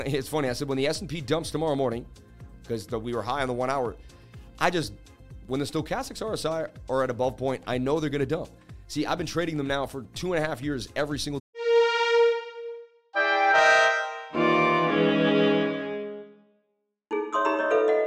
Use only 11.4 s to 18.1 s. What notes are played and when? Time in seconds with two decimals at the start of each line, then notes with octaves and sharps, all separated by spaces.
11.53 A#4
13.16 E4 G#4 D5 G5
13.53 A#4 C5 D#5 E5 G5
14.33 D#2 E3 D#4 F4 D5
14.90 G#2 G#3 C#4 G#4
17.11 D#4 E4 G#4
17.33 C#5 E5 C6 D#6 E6
17.45 D#4 G4 E5 A#5 B5 E6
17.59 C#5 D#5
17.70 F4 A4 B4 E5 F5
17.88 D#5 F#5